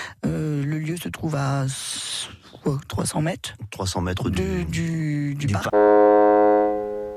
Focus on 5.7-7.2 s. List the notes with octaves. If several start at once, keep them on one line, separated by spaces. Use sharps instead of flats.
G#2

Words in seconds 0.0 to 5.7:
Euh, le lieu se trouve à quoi, 300 mètres 300 mètres du, de- du, du, du parc.